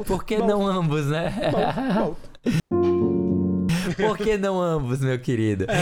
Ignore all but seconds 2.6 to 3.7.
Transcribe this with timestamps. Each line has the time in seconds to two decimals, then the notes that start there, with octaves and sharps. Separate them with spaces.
2.71 F#2 F4
3.01 C#3 F#3 A3
3.30 F#2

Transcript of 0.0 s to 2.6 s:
Both, Por que both. não ambos, né? Both, both.